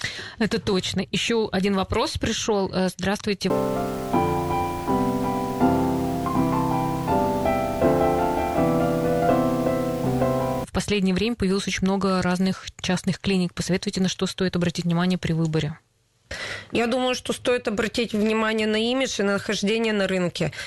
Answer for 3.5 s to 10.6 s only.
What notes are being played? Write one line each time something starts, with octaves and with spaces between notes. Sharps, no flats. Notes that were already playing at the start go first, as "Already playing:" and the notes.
Already playing: C3 G3 D4 A4 C5
D5 F5
F2 D3 F3 G5 B5
G5 B5
C3 G3 B3 G5 B5
G5 B5
F2 C3 E3 G3 C4 F5 A5
C6
C2 C3 E3 G5 B5
A5 C6
G5 B5
E2 C3 G3 D4 F5 A5
E5 G5
D2 D3 F3 A3 C4 C5 E5
E5 G5
F5 A5
E5 G5
C3 E3 B3 D4 E5 G5
D5 F5
B4 D5
F5
C3 E3 B3 C5 E5
C5 E5
C2 C3 G3 B3
C5 E5
G5 B5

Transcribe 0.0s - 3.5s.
Это точно. Еще один вопрос пришел. Э, здравствуйте.